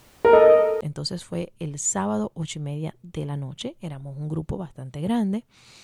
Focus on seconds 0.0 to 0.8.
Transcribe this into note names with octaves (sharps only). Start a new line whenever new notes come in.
A#4
A4 D#5